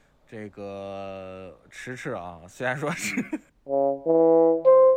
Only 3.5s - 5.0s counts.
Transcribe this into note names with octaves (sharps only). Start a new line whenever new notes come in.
C#3
E3
C5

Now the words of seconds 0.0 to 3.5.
这个迟迟啊，虽然说是